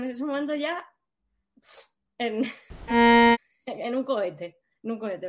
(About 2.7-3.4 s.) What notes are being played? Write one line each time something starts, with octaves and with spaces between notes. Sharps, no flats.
A#3